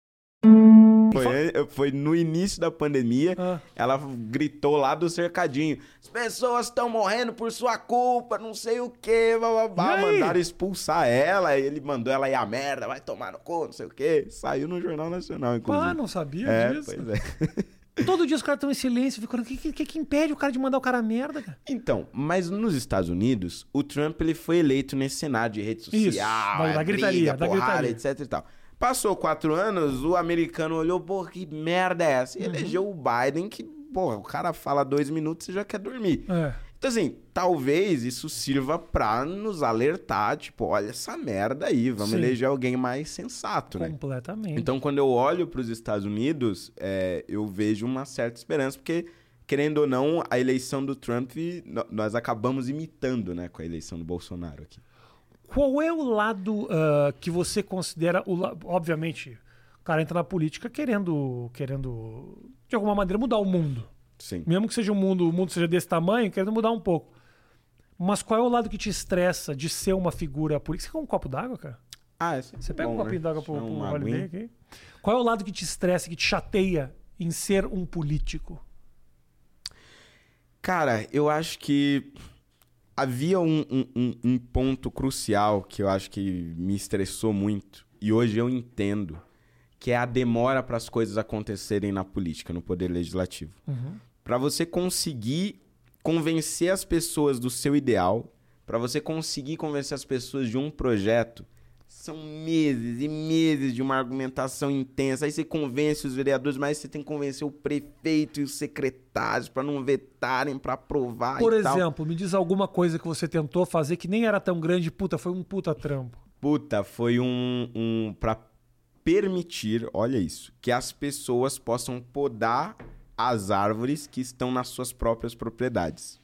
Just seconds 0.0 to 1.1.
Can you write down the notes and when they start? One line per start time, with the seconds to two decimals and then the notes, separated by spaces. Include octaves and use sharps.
0.43 A3